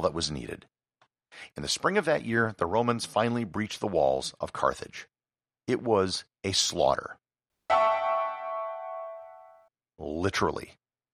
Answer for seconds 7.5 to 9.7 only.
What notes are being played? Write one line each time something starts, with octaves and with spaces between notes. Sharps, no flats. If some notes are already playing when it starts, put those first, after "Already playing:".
E5 F#5 G5 A5 C#6 E6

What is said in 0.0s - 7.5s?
that was needed. In the spring of that year, the Romans finally breached the walls of Carthage. It was a slaughter.